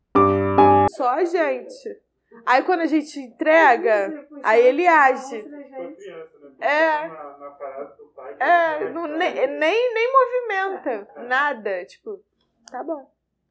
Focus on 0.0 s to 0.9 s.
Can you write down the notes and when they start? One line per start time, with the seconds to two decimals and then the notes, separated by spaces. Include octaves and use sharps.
0.15 G2 D6
0.58 G2 G#5